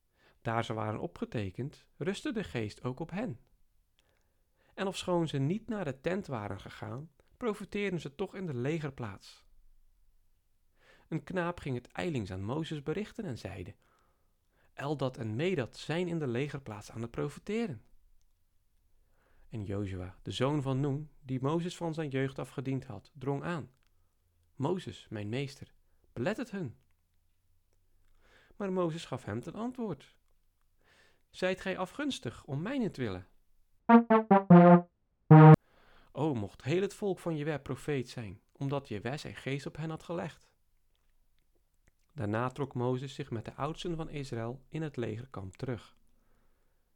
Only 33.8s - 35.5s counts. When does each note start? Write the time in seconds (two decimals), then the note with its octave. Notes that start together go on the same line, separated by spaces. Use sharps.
33.89 A#3
34.10 A3
34.31 G3
34.50 F3
35.31 D#3